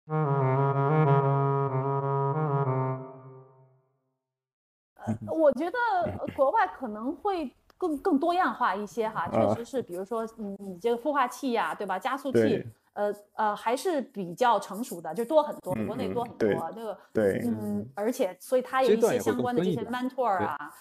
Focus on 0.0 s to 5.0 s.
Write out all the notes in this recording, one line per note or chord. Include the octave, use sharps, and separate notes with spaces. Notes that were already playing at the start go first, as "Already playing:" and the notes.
D#3
C#3
C3
C#3
C#3
D#3
C#3
C#3
C3
C#3
C#3
D#3
C#3
C3